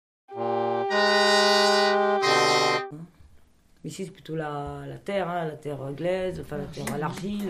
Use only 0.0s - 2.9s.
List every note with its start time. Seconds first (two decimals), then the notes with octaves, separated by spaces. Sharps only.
0.35 A#2 G4
0.92 G#3 B4 A#5
2.23 B2 D3 C4 D#5 C6